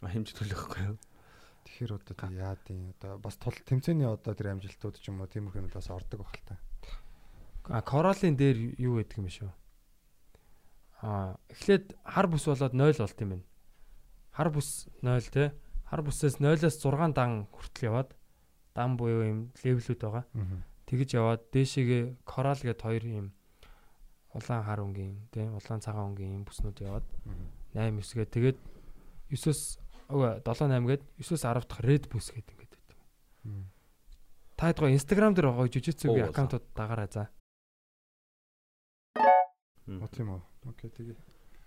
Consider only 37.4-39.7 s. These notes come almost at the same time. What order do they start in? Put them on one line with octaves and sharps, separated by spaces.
D#5 A5 C#5 F#5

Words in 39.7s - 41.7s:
О тийм үү. Окей тэгээ.